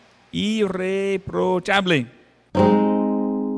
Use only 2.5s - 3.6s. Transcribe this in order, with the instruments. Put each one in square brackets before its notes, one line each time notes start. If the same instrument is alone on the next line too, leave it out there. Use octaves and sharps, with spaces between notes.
[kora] G#3 C4 D#4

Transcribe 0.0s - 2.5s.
Irreprochable.